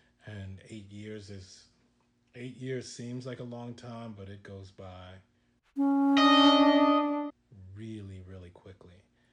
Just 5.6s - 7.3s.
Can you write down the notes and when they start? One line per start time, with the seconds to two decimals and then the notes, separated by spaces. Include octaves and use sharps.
5.77 C#4
6.18 D4 D#5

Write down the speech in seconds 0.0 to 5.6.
And eight years is, eight years seems like a long time, but it goes by